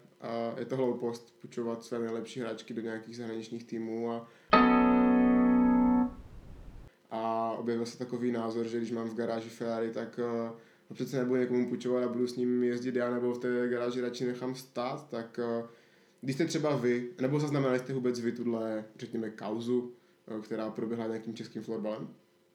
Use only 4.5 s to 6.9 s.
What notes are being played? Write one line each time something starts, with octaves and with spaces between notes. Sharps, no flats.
F#3 B3 C#4 A4 D#5